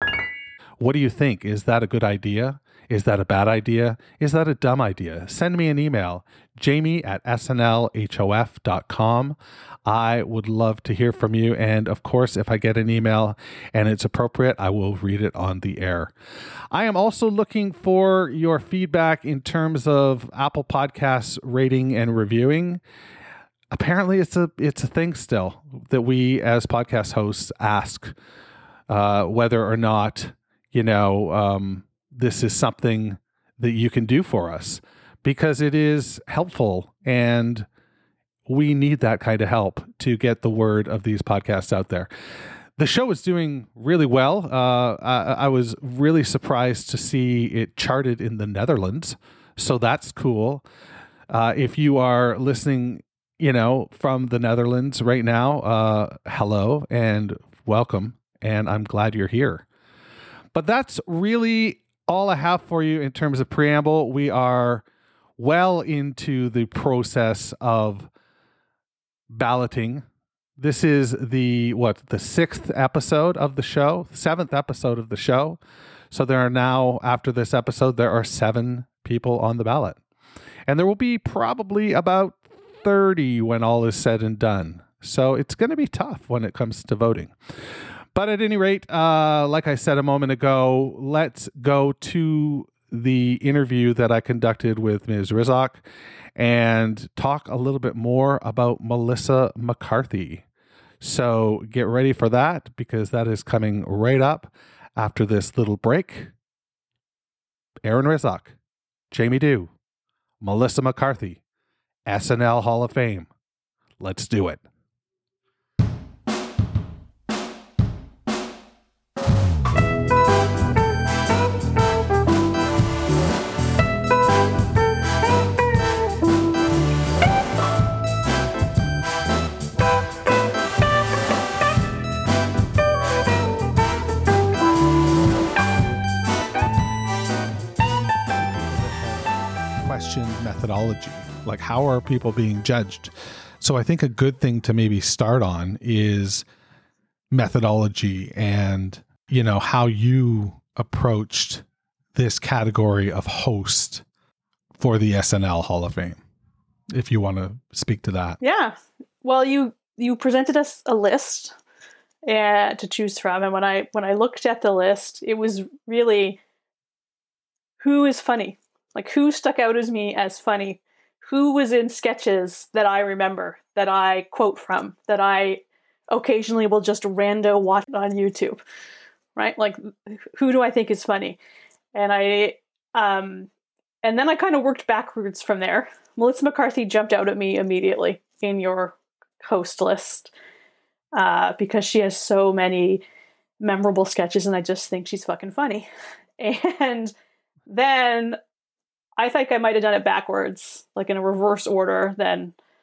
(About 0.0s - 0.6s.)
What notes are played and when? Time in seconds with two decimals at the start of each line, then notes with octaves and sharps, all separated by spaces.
0.02 G#6
0.07 F7
0.13 C#7
0.19 B6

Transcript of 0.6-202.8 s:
What do you think? Is that a good idea? Is that a bad idea? Is that a dumb idea? Send me an email, jamie at snlhof.com. I would love to hear from you. And of course, if I get an email and it's appropriate, I will read it on the air. I am also looking for your feedback in terms of Apple Podcasts rating and reviewing apparently it's a it's a thing still that we as podcast hosts ask uh, whether or not you know um, this is something that you can do for us because it is helpful and we need that kind of help to get the word of these podcasts out there. The show is doing really well. Uh, I, I, was really surprised to see it charted in the Netherlands. So that's cool. Uh, if you are listening, you know, from the Netherlands right now, uh, hello and welcome. And I'm glad you're here. But that's really all I have for you in terms of preamble. We are well into the process of balloting. This is the what the sixth episode of the show, seventh episode of the show. So there are now after this episode there are seven people on the ballot, and there will be probably about thirty when all is said and done. So it's going to be tough when it comes to voting. But at any rate, uh, like I said a moment ago, let's go to the interview that I conducted with Ms. Rizok and talk a little bit more about Melissa McCarthy. So get ready for that because that is coming right up after this little break. Aaron Rizok, Jamie Dew, Melissa McCarthy, SNL Hall of Fame. Let's do it. Like, how are people being judged? So, I think a good thing to maybe start on is methodology and, you know, how you approached this category of host for the SNL Hall of Fame. If you want to speak to that. Yeah. Well, you you presented us a list uh, to choose from, and when I when I looked at the list, it was really who is funny, like who stuck out as me as funny, who was in sketches that I remember, that I quote from, that I occasionally will just rando watch on YouTube, right? Like who do I think is funny, and I um and then I kind of worked backwards from there. Melissa McCarthy jumped out at me immediately in your host list uh, because she has so many memorable sketches, and I just think she's fucking funny. And then I think I might have done it backwards, like in a reverse order than